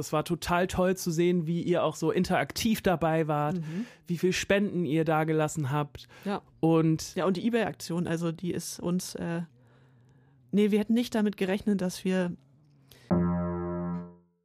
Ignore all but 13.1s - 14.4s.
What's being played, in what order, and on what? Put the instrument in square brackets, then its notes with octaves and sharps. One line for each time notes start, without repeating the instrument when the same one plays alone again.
[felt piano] F2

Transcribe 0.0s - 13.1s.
Das war total toll zu sehen, wie ihr auch so interaktiv dabei wart, wie viel Spenden ihr da gelassen habt Ja. und Ja, und die Ebay-Aktion, also die ist uns, äh, nee, wir hätten nicht damit gerechnet, dass wir